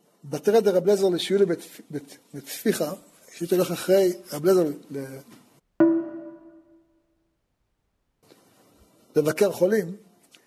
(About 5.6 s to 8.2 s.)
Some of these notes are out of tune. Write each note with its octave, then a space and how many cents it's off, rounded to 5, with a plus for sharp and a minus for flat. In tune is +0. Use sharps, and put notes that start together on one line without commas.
E4 +0 D5 +20